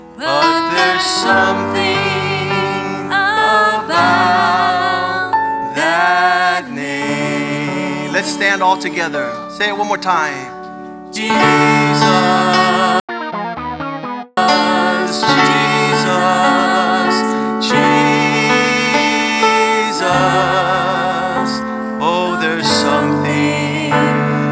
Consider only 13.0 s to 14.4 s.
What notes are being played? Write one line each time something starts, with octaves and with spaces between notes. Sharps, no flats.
A#3 F4
D#4
F3 G#3
A#3
D#2 B3
D#3 C#4
G#3 B3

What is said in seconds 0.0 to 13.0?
But there's something about that name. Let's stand all together. Say it one more time. Jesus,